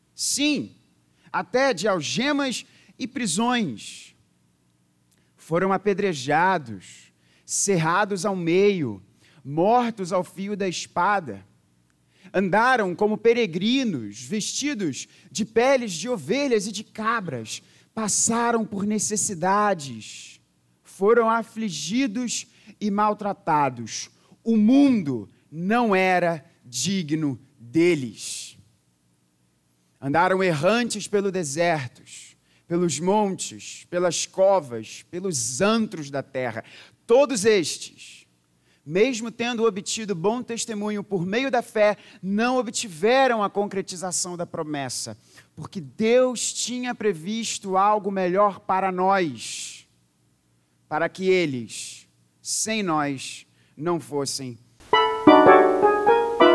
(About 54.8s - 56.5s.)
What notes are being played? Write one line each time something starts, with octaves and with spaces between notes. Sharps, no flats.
A4 B5
D4 D#4 F#4 B5 D6
F#4 G4 A4 C#5 D5
G#4
A#4 G#5
D#4 F4 B4 E5 B5 D6